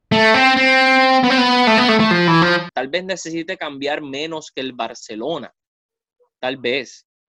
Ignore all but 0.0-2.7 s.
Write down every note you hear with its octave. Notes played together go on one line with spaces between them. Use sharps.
A3
C4
C4
B3
C4
B3
A3
B3
A3
A3
F3
E3
F3